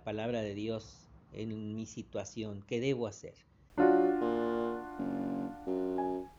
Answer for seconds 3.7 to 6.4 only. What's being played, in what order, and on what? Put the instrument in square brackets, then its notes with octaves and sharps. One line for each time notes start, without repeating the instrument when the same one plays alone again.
[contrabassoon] F#3 [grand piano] D4 F4 F#4
[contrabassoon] A#2
F#1
F#2
[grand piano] G#5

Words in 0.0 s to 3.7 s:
palabra de Dios en mi situación, qué debo hacer.